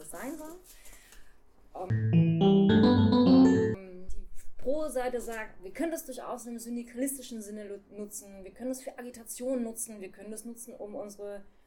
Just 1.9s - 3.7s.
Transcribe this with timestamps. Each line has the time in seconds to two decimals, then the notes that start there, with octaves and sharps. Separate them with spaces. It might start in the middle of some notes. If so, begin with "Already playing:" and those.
Already playing: A2
2.13 E3
2.41 G3
2.69 G2 A3
2.83 B3
2.98 G2 A3
3.12 B3
3.26 F#3 C4
3.45 A4
3.55 A2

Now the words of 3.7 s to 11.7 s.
ähm, die Pro-Seite sagt, wir können das durchaus im syndikalistischen Sinne nutzen, wir können das für Agitation nutzen, wir können das nutzen, um unsere